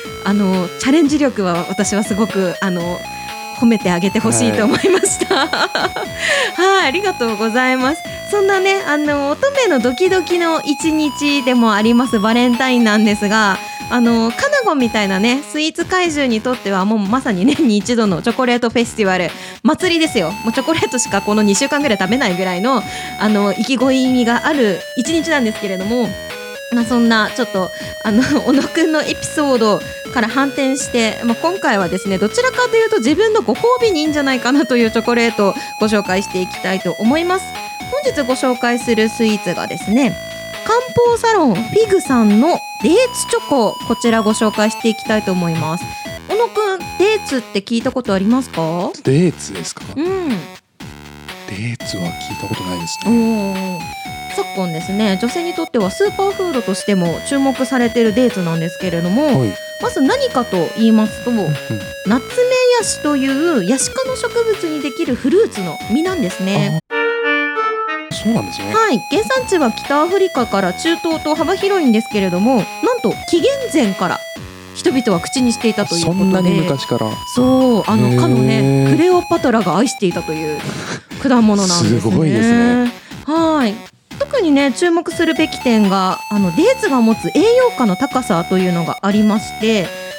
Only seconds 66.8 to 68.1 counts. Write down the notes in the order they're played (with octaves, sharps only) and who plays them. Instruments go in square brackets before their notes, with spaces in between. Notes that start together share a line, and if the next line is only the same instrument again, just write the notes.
[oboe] D4 [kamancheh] A#4
[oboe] D4
[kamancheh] A4
[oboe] D#4